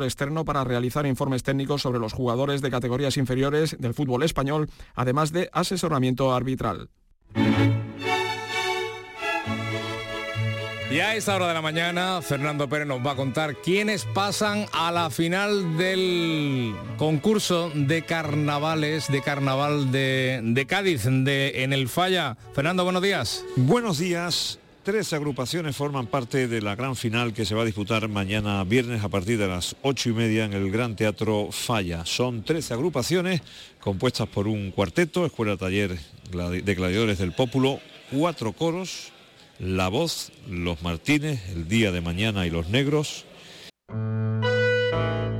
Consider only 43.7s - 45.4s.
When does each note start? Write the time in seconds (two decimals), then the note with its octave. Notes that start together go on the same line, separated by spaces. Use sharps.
43.89 A2
44.43 B4
44.91 A1 D#3 E3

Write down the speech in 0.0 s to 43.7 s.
externo para realizar informes técnicos sobre los jugadores de categorías inferiores del fútbol español, además de asesoramiento arbitral. Y a esta hora de la mañana, Fernando Pérez nos va a contar quiénes pasan a la final del concurso de carnavales, de carnaval de, Cádiz, de, en el Falla. Fernando, buenos días. Buenos días. Tres agrupaciones forman parte de la gran final que se va a disputar mañana viernes a partir de las ocho y media en el Gran Teatro Falla. Son tres agrupaciones compuestas por un cuarteto, Escuela Taller de Gladiadores del Pópulo, cuatro coros, La Voz, Los Martínez, El Día de Mañana y Los Negros,